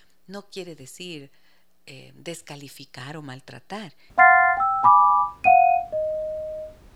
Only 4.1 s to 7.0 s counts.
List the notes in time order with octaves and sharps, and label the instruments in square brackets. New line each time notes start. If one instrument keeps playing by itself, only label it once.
[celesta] F5 F#5 C6 F6 A6 C7
G5 E6
G#5 B5 D6
F5 F#5 D#7
D#5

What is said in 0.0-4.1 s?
no quiere decir eh, descalificar o maltratar,